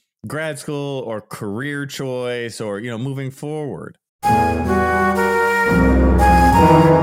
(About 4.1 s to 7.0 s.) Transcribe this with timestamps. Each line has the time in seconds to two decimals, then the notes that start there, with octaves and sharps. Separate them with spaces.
4.24 E2 A2 G#5
4.66 G3 F#4
5.16 A#4
5.67 C2 F2 G#2
6.20 G#5
6.53 F2 D#3 E3 A#5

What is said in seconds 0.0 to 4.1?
grad school or career choice or, you know, moving forward?